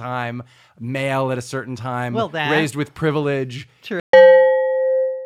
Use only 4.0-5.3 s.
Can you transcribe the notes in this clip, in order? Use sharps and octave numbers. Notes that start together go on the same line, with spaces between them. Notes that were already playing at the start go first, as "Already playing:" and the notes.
C5